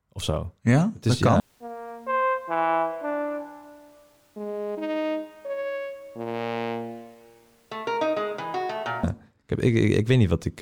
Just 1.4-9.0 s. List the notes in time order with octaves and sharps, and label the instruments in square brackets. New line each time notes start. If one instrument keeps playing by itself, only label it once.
[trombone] A#3
C5
E3
D4
[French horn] G#3
D#4
C#5
A#2
[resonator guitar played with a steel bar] A3
A#4
D#4
G#3
E3
F#4
A3
A#2